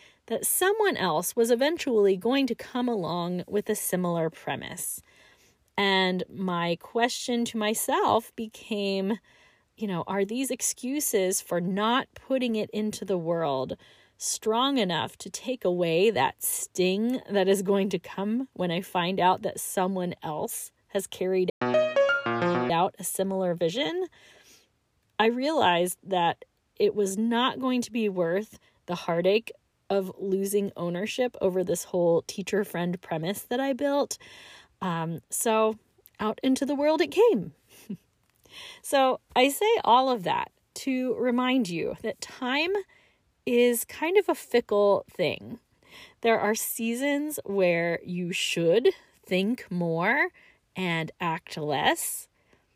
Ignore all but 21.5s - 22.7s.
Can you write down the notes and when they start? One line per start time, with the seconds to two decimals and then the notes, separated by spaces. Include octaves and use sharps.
21.61 B2
21.74 D#5
21.96 C#5
22.09 F6
22.26 A#2
22.42 F3
22.55 B2